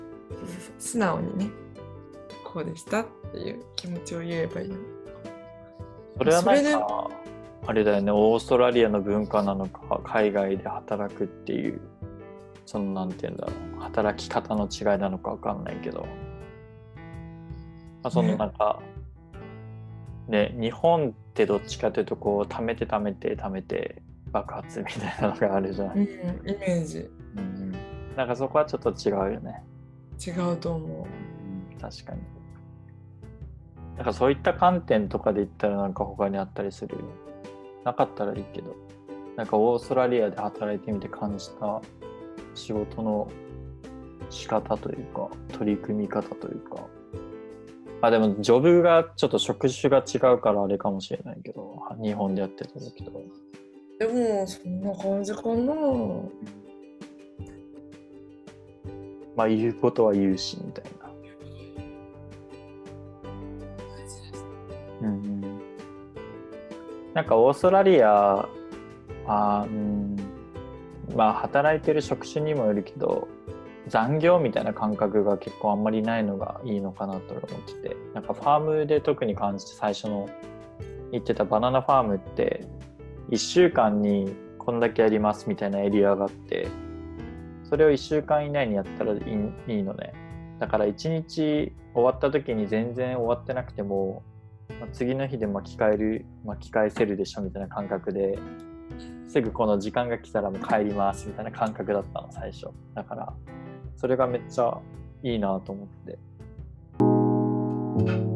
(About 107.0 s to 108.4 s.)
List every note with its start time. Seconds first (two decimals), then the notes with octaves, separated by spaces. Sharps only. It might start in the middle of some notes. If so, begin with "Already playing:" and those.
Already playing: B2 G#3 D#4
107.95 A2 F#3 A3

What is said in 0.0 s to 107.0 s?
素直にね。こうでしたっていう気持ちを言えばいいよそれはなんかあれだよね。オーストラリアの文化なのか海外で働くっていうそのなんて言うんだろう。働き方の違いなのかわかんないけど、まあ、そのなんかね日本ってどっちかというとこう貯めて貯めて貯めて爆発みたいなのがあるじゃん、うんイメージ。うん、なんかそこはちょっと違うよね。違うと思うん確かに。なんかそういった観点とかで言ったらなんか他にあったりする？なかったらいいけど、なんかオーストラリアで働いてみて感じた仕事の仕方というか、取り組み方というか。あ、でもジョブがちょっと職種が違うからあれかもしれないけど、日本でやってた時と。うでもそんな感じかなまあ言うことは言うしみたいな。なんかオーストラリアは、うん、まあ働いてる職種にもよるけど残業みたいな感覚が結構あんまりないのがいいのかなと思っててなんかファームで特に感じて最初の言ってたバナナファームって 1週間にこんだけやりますみたいなエリアがあって それを1週間以内にやったらいいのね。だから1日終わった時に全然終わってなくても、まあ次の日で巻き返る巻き返せるでしょみたいな感覚ですぐこの時間が来たらもう帰りますみたいな感覚だったの最初。だからそれがめっちゃいいなと思って。